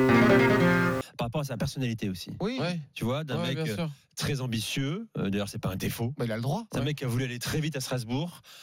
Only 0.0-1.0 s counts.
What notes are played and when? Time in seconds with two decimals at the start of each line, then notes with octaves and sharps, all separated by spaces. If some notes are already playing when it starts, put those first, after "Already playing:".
Already playing: C3
0.09 A#2
0.14 A#3
0.21 G#3
0.29 C3 G3
0.39 A#3
0.50 G#3
0.60 F3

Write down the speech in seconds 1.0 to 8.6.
par rapport à sa personnalité aussi. Oui. Ouais. Tu vois, d'un ouais, mec très ambitieux. Euh, D'ailleurs, c'est pas un défaut. Bah, il a le droit. C'est un mec qui a voulu aller très vite à Strasbourg.